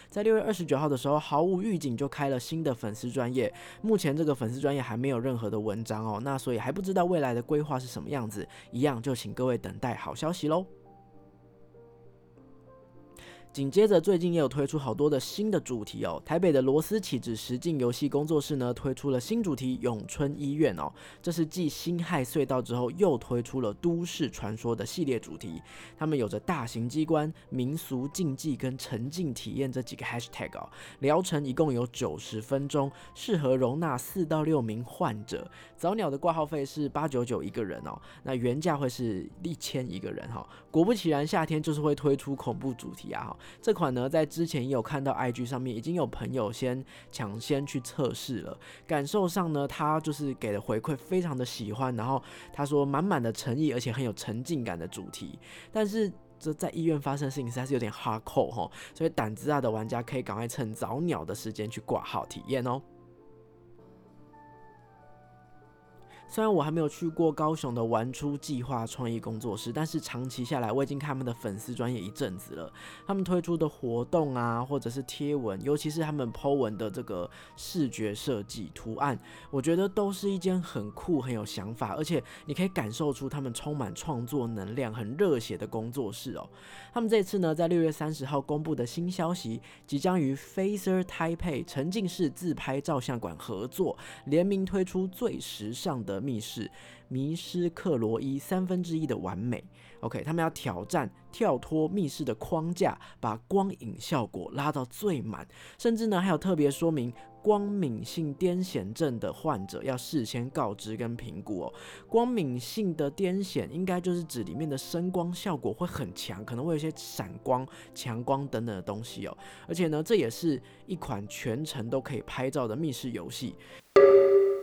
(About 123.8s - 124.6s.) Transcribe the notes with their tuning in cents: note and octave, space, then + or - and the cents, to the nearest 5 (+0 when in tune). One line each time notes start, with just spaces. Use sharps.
G4 +0 C#5 +0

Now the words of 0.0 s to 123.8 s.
在六月二十九号的时候，毫无预警就开了新的粉丝专业。目前这个粉丝专业还没有任何的文章哦，那所以还不知道未来的规划是什么样子。一样就请各位等待好消息喽。紧接着，最近也有推出好多的新的主题哦。台北的螺丝起子实境游戏工作室呢，推出了新主题永春医院哦。这是继辛亥隧道之后，又推出了都市传说的系列主题。他们有着大型机关、民俗禁忌跟沉浸体验这几个 hashtag 哦。疗程一共有九十分钟，适合容纳四到六名患者。早鸟的挂号费是八九九一个人哦，那原价会是一千一个人哈。果不其然，夏天就是会推出恐怖主题啊哈。这款呢，在之前也有看到 IG 上面已经有朋友先抢先去测试了，感受上呢，他就是给的回馈非常的喜欢，然后 他说满满的诚意，而且很有沉浸感的主题。但是这在医院发生的事情实在是有点哈扣哈，所以胆子大的玩家可以赶快趁早鸟的时间去挂号体验哦。虽然我还没有去过高雄的玩出计划创意工作室，但是长期下来，我已经看他们的粉丝专业一阵子了。他们推出的活动啊，或者是贴文，尤其是他们 Po 文的这个视觉设计图案，我觉得都是一件很酷、很有想法，而且你可以感受出他们充满创作能量、很热血的工作室哦。他们这次呢，在六月三十号公布的新消息，即将与 Facer Taipei 沉浸式自拍照相馆合作，联名推出最时尚的。的密室迷失克罗伊三分之一的完美，OK，他们要挑战跳脱密室的框架，把光影效果拉到最满，甚至呢还有特别说明。光敏性癫痫症的患者要事先告知跟评估哦。光敏性的癫痫应该就是指里面的声光效果会很强，可能会有一些闪光、强光等等的东西哦。而且呢，这也是一款全程都可以拍照的密室游戏。